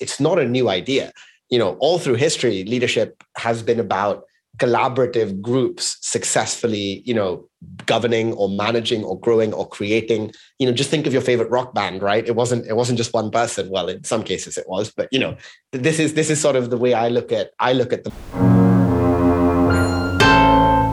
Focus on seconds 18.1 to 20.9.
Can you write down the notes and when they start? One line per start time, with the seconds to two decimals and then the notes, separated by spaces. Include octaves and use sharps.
18.33 F#2 A#2
18.86 F2
19.67 F#2 F6
20.20 A1 A2 A4 C5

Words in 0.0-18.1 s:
It's not a new idea. You know, all through history, leadership has been about collaborative groups successfully you know governing or managing or growing or creating. You know just think of your favorite rock band right? It wasn't it wasn't just one person. Well in some cases it was but you know this is this is sort of the way i look at i look at the